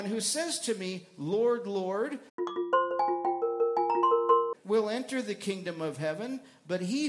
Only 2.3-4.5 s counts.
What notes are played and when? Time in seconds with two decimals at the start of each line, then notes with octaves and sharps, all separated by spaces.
2.38 F4
2.47 D6
2.56 F4
2.73 C5 C6
2.91 C5
2.99 G#5
3.08 F4
3.25 F4 G5
3.42 A#4
3.60 A#4
3.77 F4 G#5
3.90 A#5
3.95 F4
4.03 C6
4.11 A#4
4.29 A#4 C6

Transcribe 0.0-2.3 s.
who says to me, Lord, Lord,